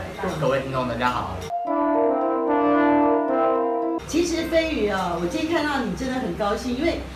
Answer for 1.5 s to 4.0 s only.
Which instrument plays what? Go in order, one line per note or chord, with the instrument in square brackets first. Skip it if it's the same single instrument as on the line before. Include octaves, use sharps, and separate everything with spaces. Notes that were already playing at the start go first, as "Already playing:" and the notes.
Already playing: [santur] F5
[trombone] D4 [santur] E4
[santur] A#4
[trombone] C4
[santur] E4
[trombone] D4 [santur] F5
[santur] E4
A#4
[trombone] C4 [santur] E4
[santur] F5
E4